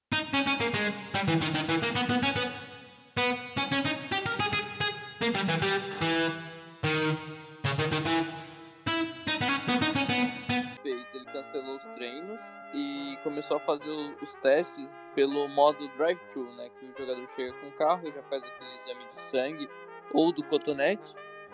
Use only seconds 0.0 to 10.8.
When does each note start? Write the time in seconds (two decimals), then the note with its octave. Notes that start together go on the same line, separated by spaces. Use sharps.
0.12 D#4
0.33 C#4
0.46 C#4
0.60 A#3
0.74 G#3
1.15 G3
1.28 E3
1.41 D#3
1.54 D#3
1.69 E3
1.82 A#3
1.95 B3
2.09 B3
2.23 C#4
2.36 B3
3.17 B3
3.58 C#4
3.72 C#4
3.86 D#4
4.12 G4
4.26 A#4
4.40 G#4
4.53 G#4
4.81 G#4
5.21 A#3
5.35 G3
5.48 E3
5.62 G3
6.02 E3
6.84 D#3
7.65 C#3
7.79 D#3
7.92 D#3
8.06 E3
8.87 E4
9.27 D#4
9.41 B3
9.48 C#4
9.68 B3
9.82 D#4
9.96 C#4
10.09 B3
10.50 B3